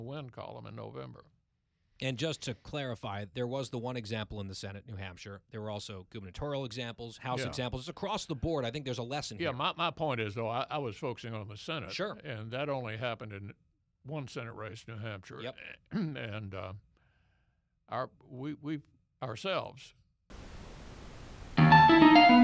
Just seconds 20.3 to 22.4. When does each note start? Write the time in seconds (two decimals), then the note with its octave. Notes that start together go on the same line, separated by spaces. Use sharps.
21.58 D#2
21.72 A5
21.89 E4
22.02 D#4
22.15 F5
22.29 B3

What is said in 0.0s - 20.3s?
win column in November. And just to clarify, there was the one example in the Senate, New Hampshire. There were also gubernatorial examples, House Yeah. examples. It's across the board. I think there's a lesson Yeah, here. my, my point is, though, I, I was focusing on the Senate. Sure. And that only happened in one Senate race, New Hampshire. Yep. and uh, our we we ourselves,